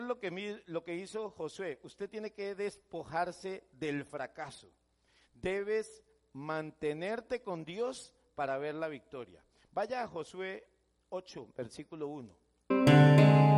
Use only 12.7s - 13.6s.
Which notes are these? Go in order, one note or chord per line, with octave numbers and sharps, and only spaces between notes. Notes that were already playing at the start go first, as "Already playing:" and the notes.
Already playing: G3 C4
D3
G#3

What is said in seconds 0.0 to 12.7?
lo que, lo que hizo Josué. Usted tiene que despojarse del fracaso. Debes mantenerte con Dios para ver la victoria. Vaya a Josué 8, versículo 1.